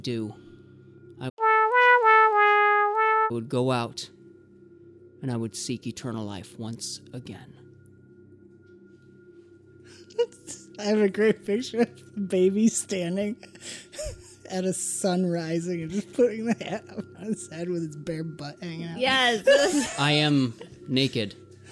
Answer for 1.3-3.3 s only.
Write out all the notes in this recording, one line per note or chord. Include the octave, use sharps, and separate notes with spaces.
A4
B4
A4
G#4
A4